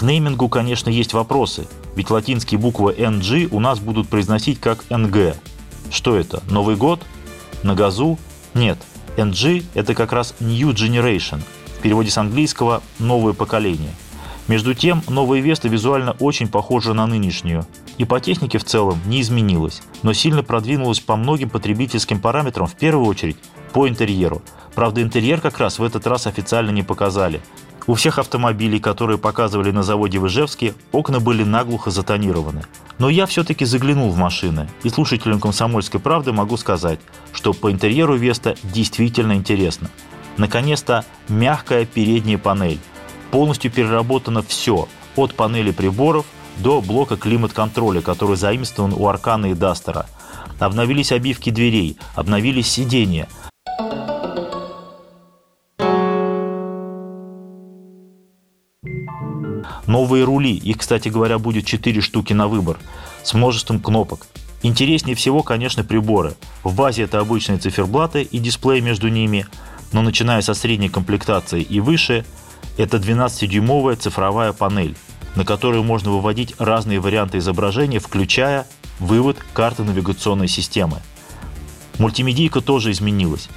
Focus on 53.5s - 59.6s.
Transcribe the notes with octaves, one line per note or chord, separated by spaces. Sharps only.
F#5
A3
C#3
D4
F2
F3
C#5
F#3 G#3
B1 C3 D#3 F#4 C7
E5 A5 C6 D6
B2 D3 E3 A3 D#4
G#2 G#3 C#4 G4 A4 F6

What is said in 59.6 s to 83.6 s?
новые рули, их, кстати говоря, будет 4 штуки на выбор, с множеством кнопок. Интереснее всего, конечно, приборы. В базе это обычные циферблаты и дисплей между ними, но начиная со средней комплектации и выше, это 12-дюймовая цифровая панель, на которой можно выводить разные варианты изображения, включая вывод карты навигационной системы. Мультимедийка тоже изменилась.